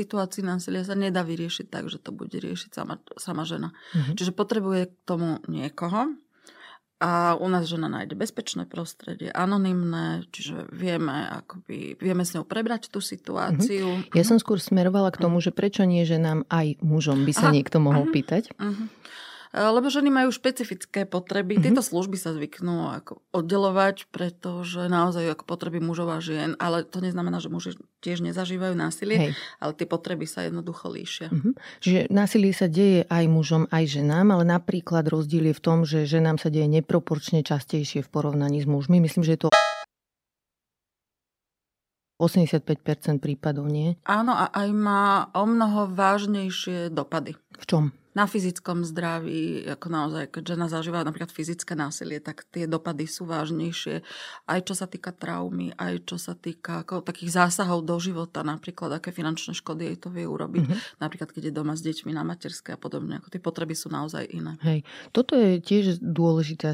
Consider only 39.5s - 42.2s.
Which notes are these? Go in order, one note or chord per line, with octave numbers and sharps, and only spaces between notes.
D#5 E5 G#5